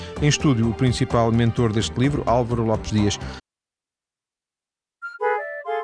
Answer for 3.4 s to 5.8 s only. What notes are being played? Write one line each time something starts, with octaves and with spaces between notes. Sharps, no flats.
F6
G#4 A4 B4 B5
D5 E5
G#4 A4 F5 C6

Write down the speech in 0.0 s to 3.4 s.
Em estúdio, o principal mentor deste livro, Álvaro Lopes Dias.